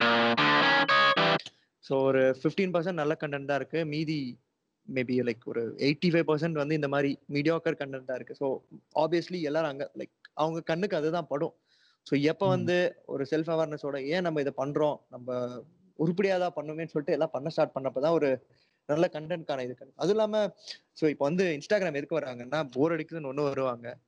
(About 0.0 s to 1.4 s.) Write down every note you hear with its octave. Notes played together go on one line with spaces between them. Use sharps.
A#2
D2 D3
D#3 C#4
C#5 D#5
E3 G3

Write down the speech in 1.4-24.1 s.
ஸோ ஒரு ஃபிஃப்டீன் பர்சன்ட் நல்ல கண்டென்ட் தான் இருக்கு. மீதி மேபி லைக் ஒரு எயிட்டி ஃபைவ் பர்சன்ட் வந்து இந்த மாதிரி மீடியாக்கர் கண்டென்ட் தான் இருக்கு. ஸோ ஆப்வியஸ்லி எல்லாரும் அங்க லைக் அவங்க கண்ணுக்கு அதுதான் படும். ஸோ எப்போ. வந்து ஒரு செல்ஃப் அவேர்னஸோட ஏன் நம்ம இதை பண்றோம்? நம்ம உருப்படியாக தான் பண்ணுவேன்னு சொல்லிட்டு எல்லாம் பண்ண ஸ்டார்ட் பண்ணப்போ தான் ஒரு நல்ல கண்டென்ட்கான இது அதுவும் இல்லாம ஸோ இப்போ வந்து இன்ஸ்டாகிராம் எதுக்கு வராங்கன்னா போர் அடிக்குதுன்னு ஒன்று வருவாங்க.